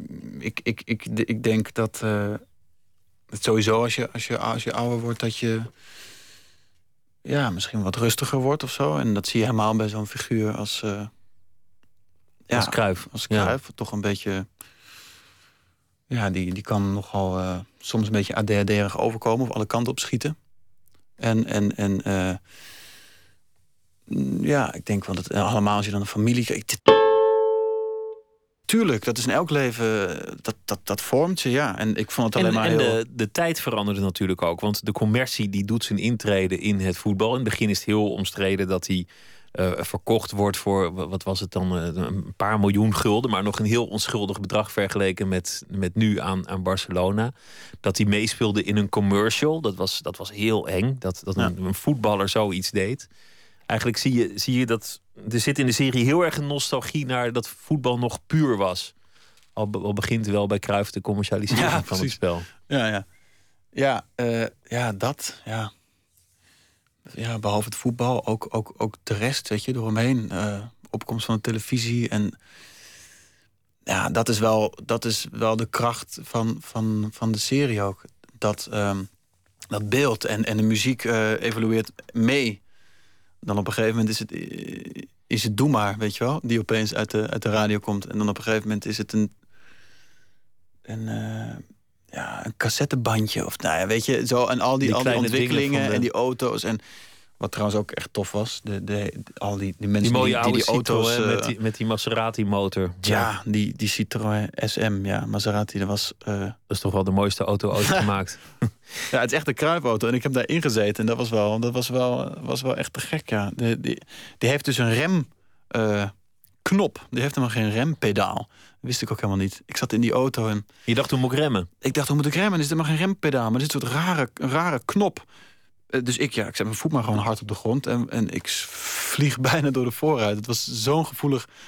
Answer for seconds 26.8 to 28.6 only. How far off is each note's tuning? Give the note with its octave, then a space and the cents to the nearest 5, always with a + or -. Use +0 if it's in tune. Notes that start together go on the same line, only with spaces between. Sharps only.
A4 +0 C#5 -35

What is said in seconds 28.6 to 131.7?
Tuurlijk, dat is in elk leven, dat, dat, dat vormt je, ja. En ik vond het alleen maar en heel... de, de tijd veranderde natuurlijk ook. Want de commercie die doet zijn intrede in het voetbal. In het begin is het heel omstreden dat hij uh, verkocht wordt voor, wat was het dan, een paar miljoen gulden. Maar nog een heel onschuldig bedrag vergeleken met, met nu aan, aan Barcelona. Dat hij meespeelde in een commercial. Dat was, dat was heel eng, dat, dat een, een voetballer zoiets deed eigenlijk zie je, zie je dat. Er zit in de serie heel erg een nostalgie naar dat voetbal nog puur was. Al, al begint wel bij Cruijff de commercialisering van het spel. Ja, ja. Ja, uh, ja, dat. Ja. ja, behalve het voetbal, ook, ook, ook de rest, weet je, eromheen. Uh, opkomst van de televisie. En ja, dat is wel, dat is wel de kracht van, van, van de serie ook. Dat, uh, dat beeld en, en de muziek uh, evolueert mee dan op een gegeven moment is het, is het Doe maar, weet je wel. Die opeens uit de, uit de radio komt. En dan op een gegeven moment is het een, een, uh, ja, een cassettebandje. Of nou ja, weet je, zo. En al die, die al die ontwikkelingen en die auto's. En wat trouwens ook echt tof was. De, de, al die, die mensen die, mooie die, die, auto's. Uh, met, die, met die Maserati motor. Ja, die, die Citroën SM. Ja, Maserati, dat was. Uh, dat is toch wel de mooiste auto ooit gemaakt. ja, het is echt een kruipauto. En ik heb daar ingezeten. En dat was wel, dat was wel, was wel echt te gek. Ja. De, die, die heeft dus een rem. Uh, knop. Die heeft helemaal geen rempedaal. Dat wist ik ook helemaal niet. Ik zat in die auto en... Je dacht, hoe moet ik remmen? Ik dacht, hoe moet ik remmen? Er is helemaal geen rempedaal. Maar er is een soort rare, rare knop. Eh, dus ik, ja, ik zet mijn voet maar gewoon hard op de grond. En, en ik vlieg bijna door de vooruit. Het was zo'n gevoelig,